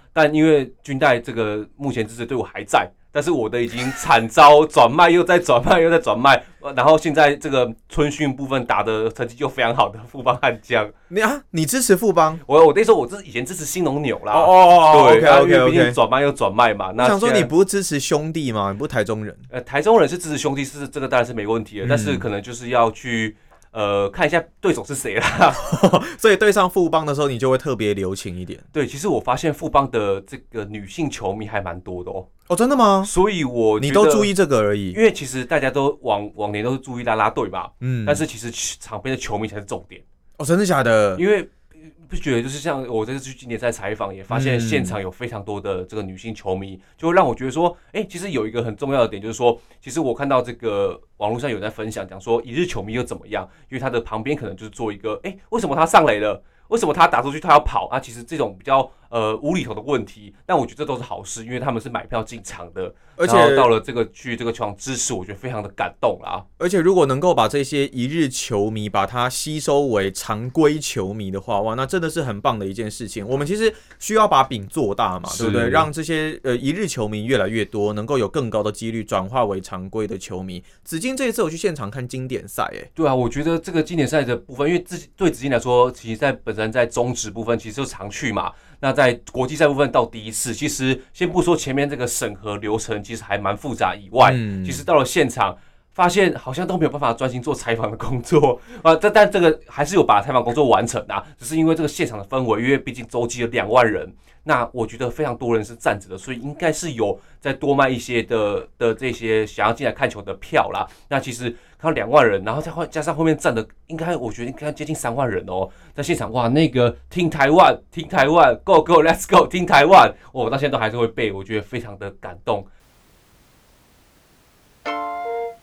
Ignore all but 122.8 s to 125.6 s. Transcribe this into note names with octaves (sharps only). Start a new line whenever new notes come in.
D4 A4 F5 C6
A#4